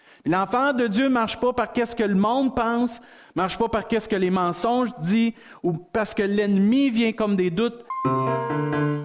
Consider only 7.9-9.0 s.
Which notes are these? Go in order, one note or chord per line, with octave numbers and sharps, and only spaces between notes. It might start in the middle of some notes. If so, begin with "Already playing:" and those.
Already playing: C6
C3
A#3
D3
D3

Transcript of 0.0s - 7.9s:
L'enfant de Dieu marche pas par qu'est-ce que le monde pense, marche pas par qu'est-ce que les mensonges disent, ou parce que l'ennemi vient comme des doutes.